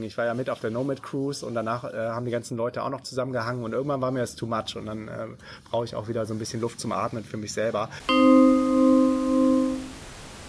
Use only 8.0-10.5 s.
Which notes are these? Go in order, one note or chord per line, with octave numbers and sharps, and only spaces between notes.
C4 D#4 C5 C6